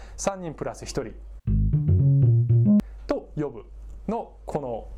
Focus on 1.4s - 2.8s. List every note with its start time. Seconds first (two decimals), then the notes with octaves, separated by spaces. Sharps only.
1.47 G#1
1.73 D3
1.88 F#2
1.99 C#3
2.22 A#2
2.49 A#2
2.65 G#3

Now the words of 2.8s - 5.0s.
とヨブのこ